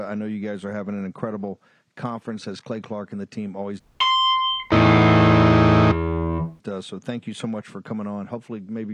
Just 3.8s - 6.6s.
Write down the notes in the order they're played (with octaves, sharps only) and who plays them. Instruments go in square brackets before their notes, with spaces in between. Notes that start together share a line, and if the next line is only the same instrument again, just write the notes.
[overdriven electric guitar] C6
[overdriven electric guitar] E2 [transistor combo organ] A2 E3 D#4